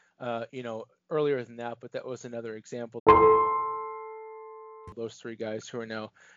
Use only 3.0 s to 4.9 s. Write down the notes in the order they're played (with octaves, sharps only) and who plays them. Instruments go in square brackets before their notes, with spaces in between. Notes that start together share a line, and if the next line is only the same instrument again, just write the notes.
[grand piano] A4 C6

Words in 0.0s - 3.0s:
uh, you know, earlier than that, but that was another example.